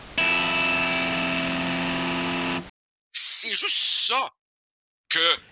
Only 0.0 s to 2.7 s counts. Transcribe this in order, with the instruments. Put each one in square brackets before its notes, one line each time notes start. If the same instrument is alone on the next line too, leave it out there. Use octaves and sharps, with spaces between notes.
[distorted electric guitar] F2 E4